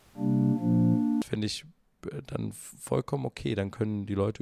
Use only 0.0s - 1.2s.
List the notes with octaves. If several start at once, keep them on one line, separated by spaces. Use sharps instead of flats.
C3 G3 A#3 D4
A#2 F3 A#3 D4